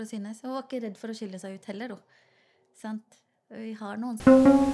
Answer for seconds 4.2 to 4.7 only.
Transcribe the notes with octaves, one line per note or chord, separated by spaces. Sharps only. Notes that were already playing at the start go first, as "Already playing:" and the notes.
C4
C#4